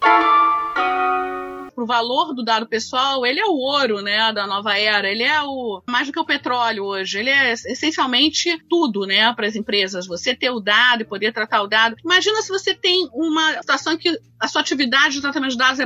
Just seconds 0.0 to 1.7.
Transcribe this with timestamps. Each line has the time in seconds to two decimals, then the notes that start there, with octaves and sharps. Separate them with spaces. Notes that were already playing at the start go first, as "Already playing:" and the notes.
0.02 E4 A4 F5 C#6
0.21 D6
0.76 C#4 F#4 D#6